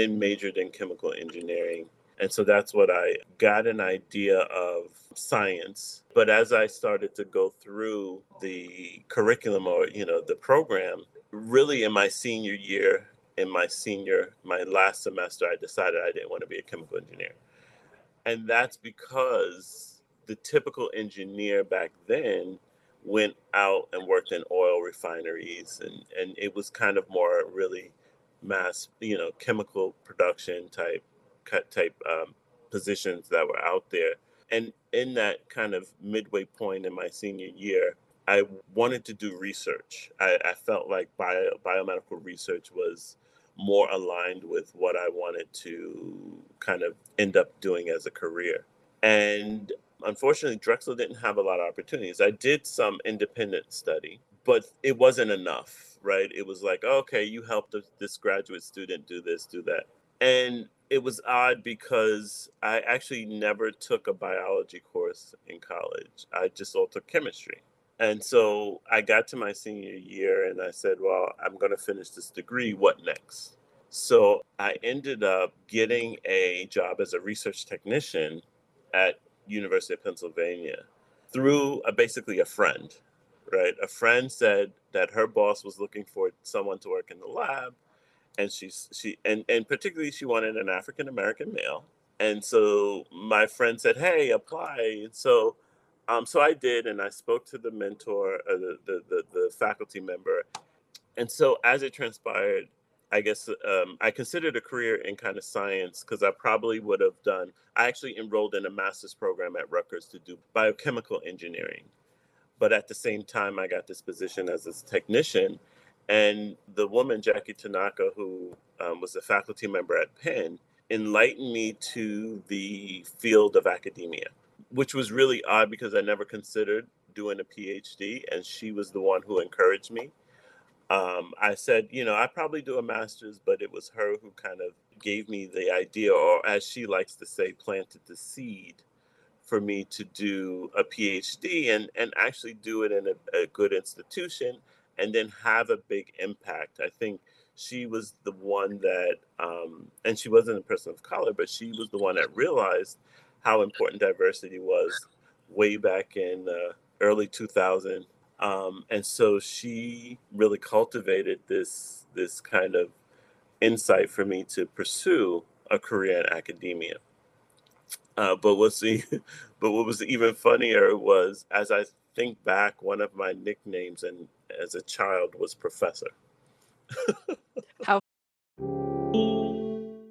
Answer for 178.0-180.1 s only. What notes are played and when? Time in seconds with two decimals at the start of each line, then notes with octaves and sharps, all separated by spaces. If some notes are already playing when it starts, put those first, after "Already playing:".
178.59 C#2 F3 G4
179.14 A3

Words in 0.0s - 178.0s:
then majored in chemical engineering. And so that's what I got an idea of science. But as I started to go through the curriculum or, you know, the program, really in my senior year, in my senior, my last semester, I decided I didn't want to be a chemical engineer. And that's because the typical engineer back then went out and worked in oil refineries and, and it was kind of more really mass, you know, chemical production type cut type um, positions that were out there. And in that kind of midway point in my senior year, I wanted to do research. I, I felt like bio, biomedical research was more aligned with what I wanted to kind of end up doing as a career. And unfortunately, Drexel didn't have a lot of opportunities. I did some independent study, but it wasn't enough, right? It was like, okay, you helped this graduate student do this, do that. And it was odd because I actually never took a biology course in college. I just all took chemistry. And so I got to my senior year and I said, well, I'm going to finish this degree. What next? So I ended up getting a job as a research technician at University of Pennsylvania through a, basically a friend, right? A friend said that her boss was looking for someone to work in the lab and she's she and and particularly she wanted an African American male. And so my friend said, "Hey, apply." And so um, so I did, and I spoke to the mentor, uh, the, the, the the faculty member, and so as it transpired, I guess um, I considered a career in kind of science because I probably would have done. I actually enrolled in a master's program at Rutgers to do biochemical engineering, but at the same time, I got this position as a technician, and the woman Jackie Tanaka, who um, was a faculty member at Penn, enlightened me to the field of academia which was really odd because I never considered doing a PhD, and she was the one who encouraged me. Um, I said, you know, I probably do a master's, but it was her who kind of gave me the idea, or as she likes to say, planted the seed for me to do a PhD and, and actually do it in a, a good institution and then have a big impact. I think she was the one that, um, and she wasn't a person of color, but she was the one that realized how important diversity was way back in uh, early 2000 um, and so she really cultivated this this kind of insight for me to pursue a career in academia uh, but what's the, but what was even funnier was as I think back, one of my nicknames and as a child was Professor. How